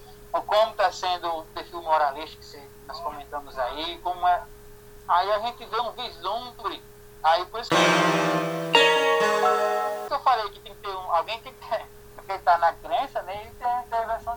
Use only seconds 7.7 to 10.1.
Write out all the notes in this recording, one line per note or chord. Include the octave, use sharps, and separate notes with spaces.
D#2 A#2 E3 F3
C#4 A#4 C#5 D#5 A#5
G#3
F#5 E6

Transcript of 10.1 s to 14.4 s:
que eu falei que tem que ter um. Alguém tem que ter. Está na crença, né? E tem a intervenção